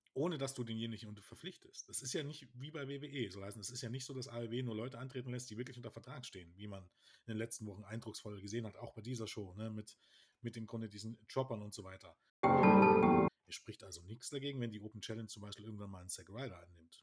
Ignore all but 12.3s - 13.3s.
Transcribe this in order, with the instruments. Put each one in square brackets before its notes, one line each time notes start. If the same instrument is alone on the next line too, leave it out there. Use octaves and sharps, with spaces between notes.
[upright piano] F#1 [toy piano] G4 G5
[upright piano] G3 [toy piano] A4 A5
[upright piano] G3 [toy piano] A4 A5
[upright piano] E2 [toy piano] G4 G5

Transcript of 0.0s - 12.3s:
ohne dass du denjenigen verpflichtest. Das ist ja nicht wie bei WWE. So heißen, es ist ja nicht so, dass AEW nur Leute antreten lässt, die wirklich unter Vertrag stehen, wie man in den letzten Wochen eindrucksvoll gesehen hat, auch bei dieser Show, ne, mit, mit im Grunde diesen Choppern und so weiter.